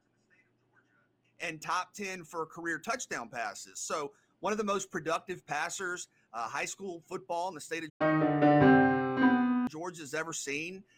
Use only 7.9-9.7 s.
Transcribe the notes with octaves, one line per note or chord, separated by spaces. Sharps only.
D#3 D#4
D3 D4
D3 D4
C3 C4
C4
B3